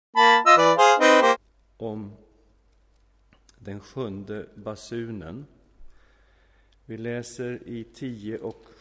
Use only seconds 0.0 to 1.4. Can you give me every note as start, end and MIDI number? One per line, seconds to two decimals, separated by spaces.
0.16 0.36 58
0.16 0.36 81
0.16 0.36 83
0.46 0.55 65
0.46 0.55 75
0.46 0.55 88
0.58 0.72 52
0.58 0.72 71
0.58 0.72 74
0.78 0.93 68
0.78 0.93 72
0.78 0.93 77
1.00 1.17 60
1.00 1.17 63
1.00 1.17 71
1.21 1.33 58
1.21 1.33 67
1.21 1.33 72